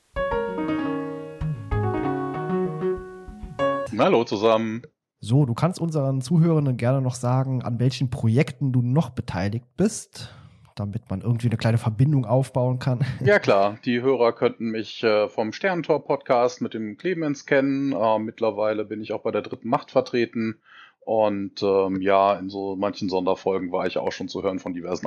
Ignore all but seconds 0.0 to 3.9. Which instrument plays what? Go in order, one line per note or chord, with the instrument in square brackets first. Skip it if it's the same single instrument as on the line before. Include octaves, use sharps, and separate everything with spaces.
[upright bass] F#3 [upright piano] C#5
[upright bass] G#3 [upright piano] A#4
[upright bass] F#3
[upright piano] D#4
[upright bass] D#3
[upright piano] D#4
[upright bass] C#3 [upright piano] C#4
[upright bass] D#3
D#3
G#2
[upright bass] G#2 [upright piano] G#4
[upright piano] F#4
[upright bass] A#2 [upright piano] D#4
[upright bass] C#3 [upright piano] F#4
[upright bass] D#3 [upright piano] F#4
[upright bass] F#3
D#3
F#3
F#3
G#3
F#3
A#2
[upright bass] C#3 [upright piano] C#5